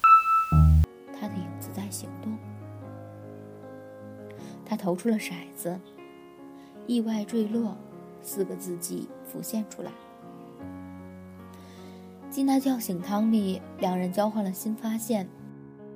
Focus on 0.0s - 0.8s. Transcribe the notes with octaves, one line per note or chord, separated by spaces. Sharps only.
E6
D#2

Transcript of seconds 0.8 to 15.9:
他的影子在行动。他投出了骰子，“意外坠落”四个字迹浮现出来。吉娜叫醒汤米，两人交换了新发现。